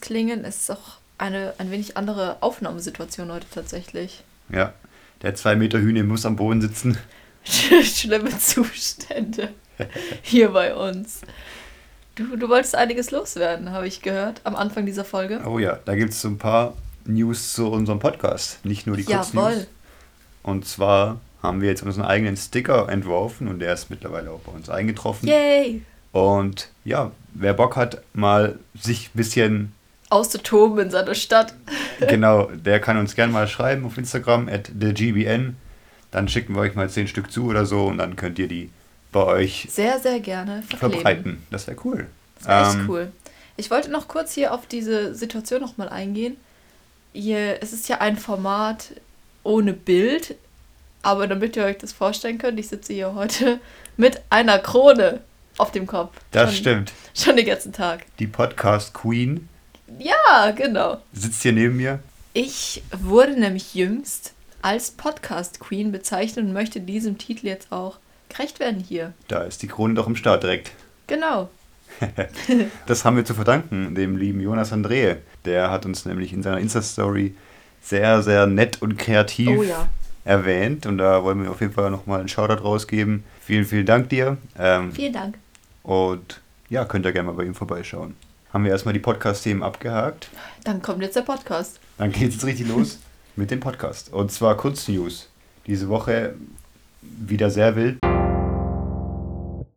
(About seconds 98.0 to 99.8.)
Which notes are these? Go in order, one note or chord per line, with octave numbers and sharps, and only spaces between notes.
C2 F2 F4 G4